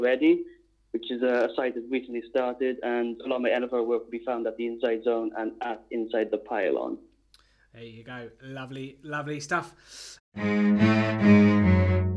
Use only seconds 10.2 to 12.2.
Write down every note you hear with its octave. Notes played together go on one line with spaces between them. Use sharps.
G#2 G#3
A2 A3
G#2 G#3
F#2 F#3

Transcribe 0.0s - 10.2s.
Ready, which is a, site that recently started, and a lot of my NFL work will be found at the Inside Zone and at Inside the Pylon. There you go. Lovely, lovely stuff.